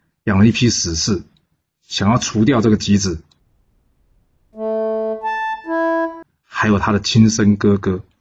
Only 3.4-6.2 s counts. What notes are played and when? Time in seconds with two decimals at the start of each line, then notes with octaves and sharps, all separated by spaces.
4.55 A3
5.24 A5
5.66 E4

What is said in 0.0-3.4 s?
养了一批死士，想要除掉这个吉子，